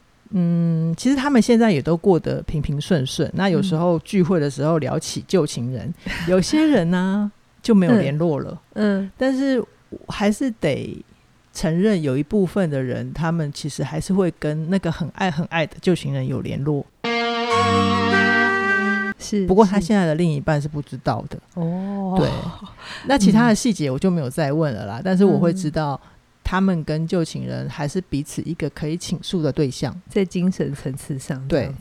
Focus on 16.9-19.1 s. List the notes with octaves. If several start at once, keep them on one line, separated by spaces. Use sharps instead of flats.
A#3
G2 C#6 E6
G4
G#3